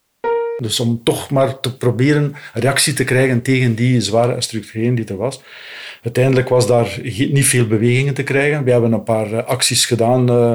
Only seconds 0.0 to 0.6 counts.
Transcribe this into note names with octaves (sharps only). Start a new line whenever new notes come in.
A#4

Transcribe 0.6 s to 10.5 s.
Dus om toch maar te proberen reactie te krijgen tegen die zware herstructurering die er was. Uiteindelijk was daar niet veel bewegingen te krijgen. We hebben een paar acties gedaan